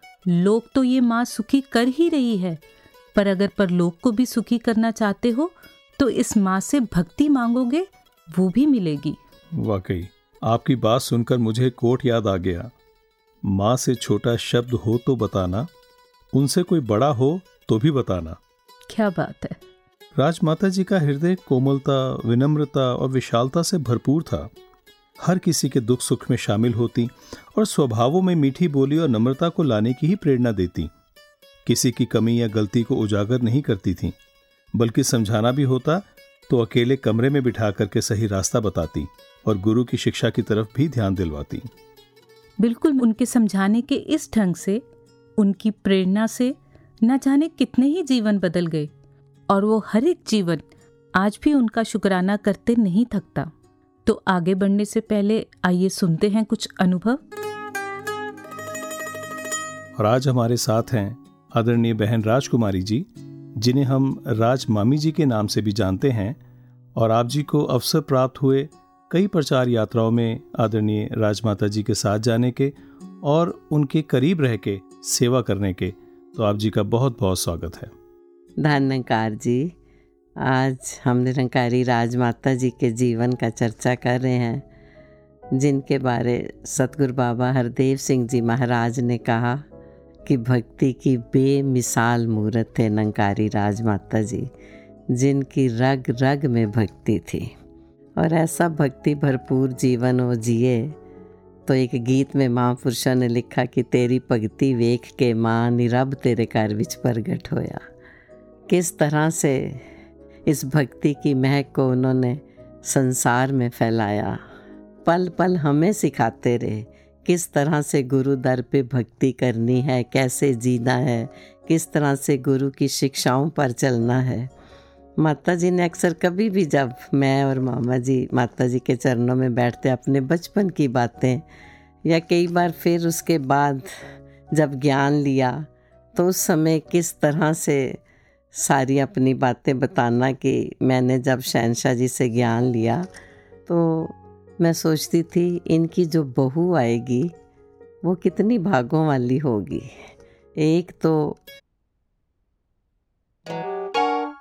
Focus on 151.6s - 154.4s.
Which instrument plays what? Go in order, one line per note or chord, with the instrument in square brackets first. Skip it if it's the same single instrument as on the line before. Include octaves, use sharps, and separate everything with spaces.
[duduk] E3 [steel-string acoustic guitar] F#3 G#3
[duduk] G4
[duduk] D4 [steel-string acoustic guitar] A#4 F#5 [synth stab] G#5 C#6 F6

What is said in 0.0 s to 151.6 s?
लोग तो ये माँ सुखी कर ही रही है पर अगर परलोक को भी सुखी करना चाहते हो तो इस माँ से भक्ति मांगोगे वो भी मिलेगी। वाकई। आपकी बात सुनकर मुझे कोट याद आ गया। माँ से छोटा शब्द हो तो बताना उनसे कोई बड़ा हो तो भी बताना। क्या बात है। राजमाता जी का हृदय कोमलता विनम्रता और विशालता से भरपूर था। हर किसी के दुख सुख में शामिल होती और स्वभावों में मीठी बोली और नम्रता को लाने की ही प्रेरणा देती। किसी की कमी या गलती को उजागर नहीं करती थी बल्कि समझाना भी होता तो अकेले कमरे में बिठा करके सही रास्ता बताती। और गुरु की शिक्षा की तरफ़ भी ध्यान दिलवाती। बिल्कुल उनके समझाने के इस ढंग से उनकी प्रेरणा से न जाने कितने ही जीवन बदल गए और वो हर एक जीवन आज भी उनका शुक्राना करते नहीं थकता। तो आगे बढ़ने से पहले आइए सुनते हैं कुछ अनुभव। और आज हमारे साथ हैं आदरणीय बहन राजकुमारी जी जिन्हें हम राज मामी जी के नाम से भी जानते हैं और आप जी को अवसर प्राप्त हुए कई प्रचार यात्राओं में आदरणीय राजमाता जी के साथ जाने के और उनके करीब रह के सेवा करने के तो आप जी का बहुत बहुत स्वागत है। धन्यकार जी। आज हम निरंकारी राजमाता जी के जीवन का चर्चा कर रहे हैं, जिनके बारे सतगुरु बाबा हरदेव सिंह जी महाराज ने कहा कि भक्ति की बेमिसाल मूर्त थे नंकारी राजमाता जी, जिनकी रग रग में भक्ति थी। और ऐसा भक्ति भरपूर जीवन वो जिए। तो एक गीत में महापुरुषों ने लिखा कि तेरी भगती वेख के माँ निरब तेरे घर विच प्रगट होया। किस तरह से इस भक्ति की महक को उन्होंने संसार में फैलाया। पल पल हमें सिखाते रहे किस तरह से गुरु दर पे भक्ति करनी है, कैसे जीना है, किस तरह से गुरु की शिक्षाओं पर चलना है। माता जी ने अक्सर कभी भी जब मैं और मामा जी माता जी के चरणों में बैठते अपने बचपन की बातें, या कई बार फिर उसके बाद जब ज्ञान लिया तो उस समय किस तरह से सारी अपनी बातें बताना कि मैंने जब शहनशाह जी से ज्ञान लिया तो मैं सोचती थी इनकी जो बहू आएगी, वो कितनी भागों वाली होगी। एक तो